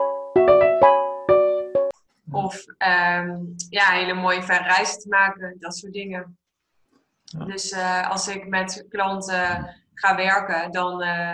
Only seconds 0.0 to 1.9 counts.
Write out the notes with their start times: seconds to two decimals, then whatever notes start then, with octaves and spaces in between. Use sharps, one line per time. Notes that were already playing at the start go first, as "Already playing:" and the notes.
Already playing: C#5 G#5 B5
0.36 F#4 E5
0.48 D5
0.61 E5
0.82 C#5 G#5 B5
1.29 F#4 D5
1.75 C#5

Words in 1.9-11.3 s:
Of um, ja, hele mooie verre reizen te maken, dat soort dingen. Ja. Dus als ik met klanten ga werken, dan